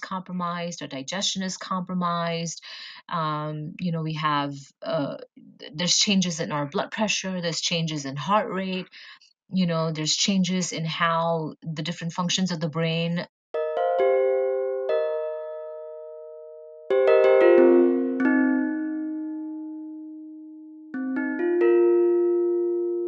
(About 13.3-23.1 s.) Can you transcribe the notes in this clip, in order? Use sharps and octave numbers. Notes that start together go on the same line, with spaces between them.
A#4 D#5
C5 F5
G4 C5
A#4 D#5
G4 C5
A#4 D#5
G4 C5
F4 A#4
C4
C4
D#4
C4
D#4
F4
F4 A#4